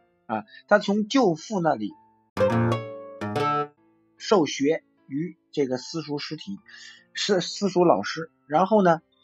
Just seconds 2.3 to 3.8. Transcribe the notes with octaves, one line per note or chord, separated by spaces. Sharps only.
G2 C5
F2 A#2
C#5
G#2
D3 A4